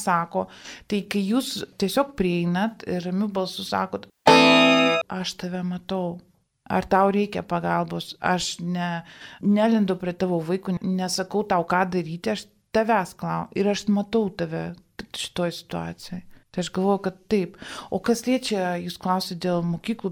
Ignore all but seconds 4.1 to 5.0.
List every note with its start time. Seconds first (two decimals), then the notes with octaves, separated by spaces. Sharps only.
4.27 E3 A3 C4 D4 D#6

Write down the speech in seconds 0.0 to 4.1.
sako. Tai kai jūs tiesiog prieinat ir ramiu balsu sakot,